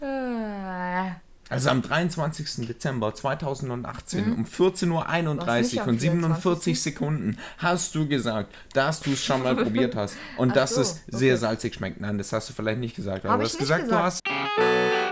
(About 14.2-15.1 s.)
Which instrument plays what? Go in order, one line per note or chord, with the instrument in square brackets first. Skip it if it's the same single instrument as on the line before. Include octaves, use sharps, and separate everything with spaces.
[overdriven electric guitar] C#3 G4
G#4
[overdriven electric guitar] B1 [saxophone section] F#3 B3 A4
[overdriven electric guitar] G4 F#5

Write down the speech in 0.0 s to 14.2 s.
Äh. Also am 23. Dezember 2018 hm? um 14.31 Uhr und 47 Sekunden hast du gesagt, dass du es schon mal probiert hast und Ach dass so, es okay. sehr salzig schmeckt. Nein, das hast du vielleicht nicht gesagt, aber hab du hast gesagt, gesagt, du hast